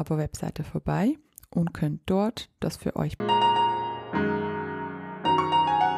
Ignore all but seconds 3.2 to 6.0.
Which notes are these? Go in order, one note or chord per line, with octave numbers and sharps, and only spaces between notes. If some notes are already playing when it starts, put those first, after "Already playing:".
Already playing: A#2 G#3
A#5
A#5
A#5
F#2 D#3 G#3
F#2 D#3 F#3 A#5
C#6
A#5
G#5
F#5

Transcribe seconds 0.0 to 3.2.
Abo-Webseite vorbei und könnt dort das für euch